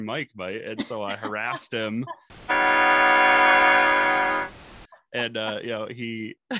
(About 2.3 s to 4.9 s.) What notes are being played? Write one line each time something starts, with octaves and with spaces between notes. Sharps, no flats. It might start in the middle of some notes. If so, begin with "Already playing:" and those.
G3 B3 D#4 F4 C#5 F#5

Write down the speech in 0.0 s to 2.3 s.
mike might. And so i harassed him